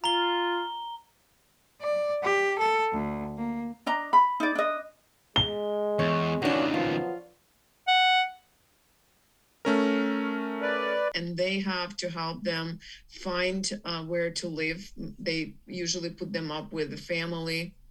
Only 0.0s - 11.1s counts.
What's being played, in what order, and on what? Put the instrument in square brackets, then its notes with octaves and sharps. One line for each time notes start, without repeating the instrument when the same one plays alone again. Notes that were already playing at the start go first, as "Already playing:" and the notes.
[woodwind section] F4 [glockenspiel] A#5 G7
[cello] D5
G4
A4
D2
A#3
[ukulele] D4 D#5 A#5
B5
D#4 D5
D4 D#5
[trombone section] G#3 [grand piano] G7
[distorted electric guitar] E2 [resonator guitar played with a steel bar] C#5
[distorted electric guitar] C#2 D#3 [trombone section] E3 C#4 [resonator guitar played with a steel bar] D4 F#4
[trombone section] F3 F#3 B3 [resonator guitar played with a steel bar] F4
[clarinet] F#5
[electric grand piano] A3 C#4 A#4
[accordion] B4 D5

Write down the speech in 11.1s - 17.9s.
And they have to help them find uh, where to live. They usually put them up with a family